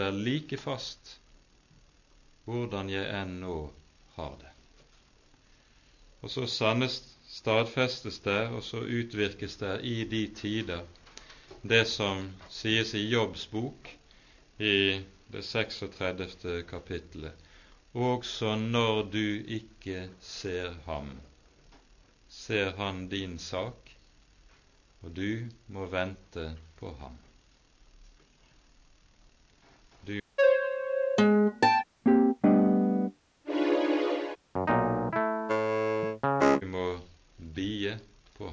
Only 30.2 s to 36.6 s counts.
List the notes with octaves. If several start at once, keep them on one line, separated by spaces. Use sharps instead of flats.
C5 C#5
G#3
G5 A5
A#3 C4 G4
G3 A3 B3 D4 G4 D#5
D4 D#4 F4 G#4 B4 C#5
F#2
B1 A#2 D#4
A3 E4
A2
C#3
C#2 G#3 C#4